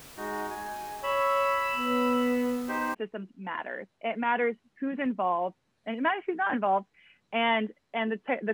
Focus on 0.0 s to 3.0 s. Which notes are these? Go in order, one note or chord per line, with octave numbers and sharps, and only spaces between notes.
G#3 D#4 F#4
G#5
C#5 B5 E6
B3
D#4 G4 C5